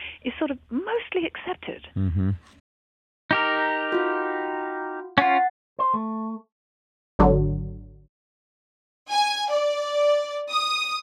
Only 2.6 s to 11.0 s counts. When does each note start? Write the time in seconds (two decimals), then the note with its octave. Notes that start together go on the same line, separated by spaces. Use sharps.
3.31 D#4 G4 A#4
3.92 F4 F#4
5.18 C#4 F4 F#5 A6
5.79 C5
5.94 A3
7.19 G#1 D3 F#3
9.10 G#5
9.51 D5
10.50 D#6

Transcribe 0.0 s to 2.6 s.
is sort of mostly accepted. Mm-hmm.